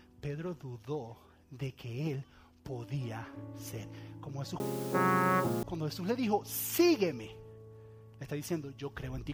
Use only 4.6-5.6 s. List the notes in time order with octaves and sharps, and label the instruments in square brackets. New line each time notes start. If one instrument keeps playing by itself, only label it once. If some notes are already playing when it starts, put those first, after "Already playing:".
Already playing: [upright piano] C3 F3 G#3 C#4
[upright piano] C3 F3 G#3 C#4 [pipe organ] F#3
[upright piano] A#2 F3 G#3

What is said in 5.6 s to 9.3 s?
Cuando Jesús le dijo, sígueme, le está diciendo, yo creo en ti.